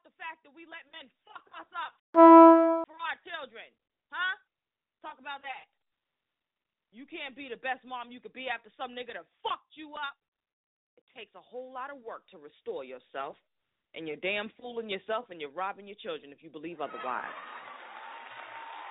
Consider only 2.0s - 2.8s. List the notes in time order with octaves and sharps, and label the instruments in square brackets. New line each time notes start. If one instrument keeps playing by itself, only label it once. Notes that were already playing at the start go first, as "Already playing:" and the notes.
[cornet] E4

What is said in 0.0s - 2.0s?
the fact that we let men fuck us up